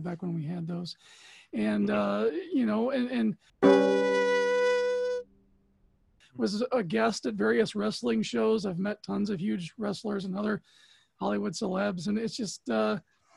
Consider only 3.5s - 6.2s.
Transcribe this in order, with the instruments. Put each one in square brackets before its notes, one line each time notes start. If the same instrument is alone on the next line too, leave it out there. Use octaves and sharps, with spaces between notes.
[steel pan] G3 C#4 G4 [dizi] B4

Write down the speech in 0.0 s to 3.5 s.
back when we had those and uh, you know and, and